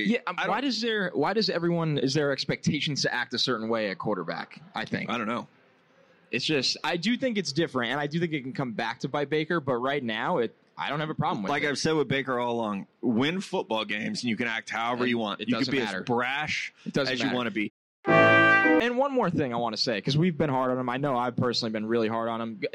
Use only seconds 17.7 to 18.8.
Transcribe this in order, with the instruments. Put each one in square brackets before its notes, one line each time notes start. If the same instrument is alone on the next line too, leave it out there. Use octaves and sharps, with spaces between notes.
[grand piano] A2 E3 A3 C#4 [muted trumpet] G4
[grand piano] B3 D#4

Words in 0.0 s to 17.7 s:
Yeah, um, why does there? Why does everyone? Is there expectations to act a certain way at quarterback? I think I don't know. It's just I do think it's different, and I do think it can come back to bite Baker. But right now, it I don't have a problem with Like it. Like I've said with Baker all along, win football games and you can act however And you want. it you can be matter. as brash It as you want to be.